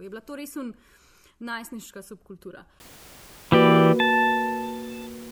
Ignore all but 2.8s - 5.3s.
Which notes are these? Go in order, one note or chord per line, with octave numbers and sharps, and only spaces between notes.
E3 A#3 F#4 G4 B4 D5
A5